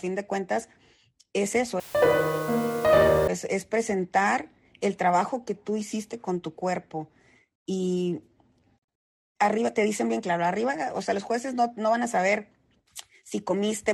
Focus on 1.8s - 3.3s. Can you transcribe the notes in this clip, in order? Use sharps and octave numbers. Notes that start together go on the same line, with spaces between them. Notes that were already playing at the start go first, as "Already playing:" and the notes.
D5
D#3 B4
A#3
D#5
D#2 D5